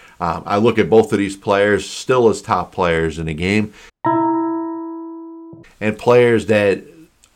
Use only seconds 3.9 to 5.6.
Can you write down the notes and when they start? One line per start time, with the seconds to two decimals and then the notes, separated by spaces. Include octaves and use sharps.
4.05 E4 A#5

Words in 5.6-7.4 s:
and players that